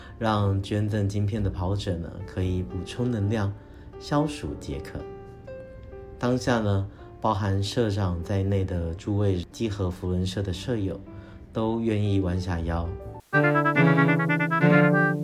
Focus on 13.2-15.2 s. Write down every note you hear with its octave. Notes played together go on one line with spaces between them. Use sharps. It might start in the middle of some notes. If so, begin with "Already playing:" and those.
D3 G4
F4
E4
E4
C#3 E3 D4
C#4
C#4
D4
C#4
D4
D4
E4
D3 F3 D4
F4
F4
G4